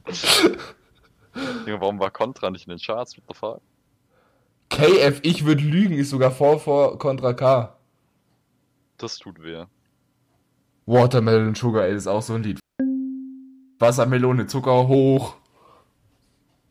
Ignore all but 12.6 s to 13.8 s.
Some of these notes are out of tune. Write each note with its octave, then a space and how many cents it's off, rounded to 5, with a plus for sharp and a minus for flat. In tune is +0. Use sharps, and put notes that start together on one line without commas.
C4 +15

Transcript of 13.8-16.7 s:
Wassermelone, Zucker hoch.